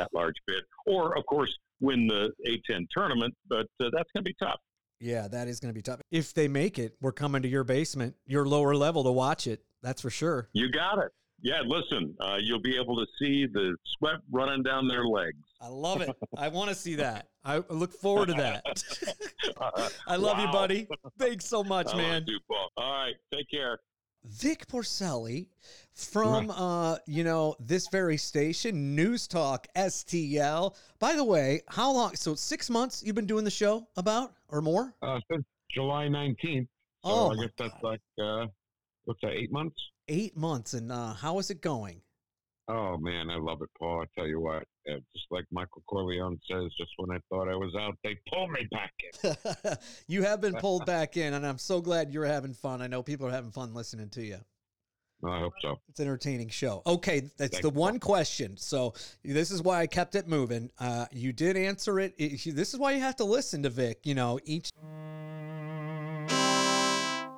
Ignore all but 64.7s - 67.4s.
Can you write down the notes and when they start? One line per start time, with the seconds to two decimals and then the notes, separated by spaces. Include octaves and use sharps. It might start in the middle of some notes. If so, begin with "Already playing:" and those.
64.80 D#3
66.29 G3 C4 E4